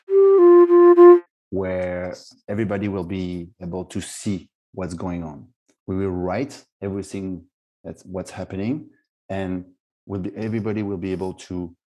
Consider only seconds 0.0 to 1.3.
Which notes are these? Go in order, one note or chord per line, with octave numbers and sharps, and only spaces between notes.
G4
F4
F4
F4